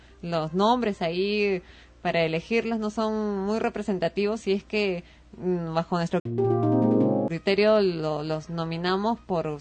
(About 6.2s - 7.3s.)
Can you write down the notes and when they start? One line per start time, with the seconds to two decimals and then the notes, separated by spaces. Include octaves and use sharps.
6.25 A#2
6.38 G4
6.44 A#2
6.50 F4
6.63 A#2 D#4
6.72 C4
6.82 G#3 A#3
6.91 C4
7.00 C#3 C#4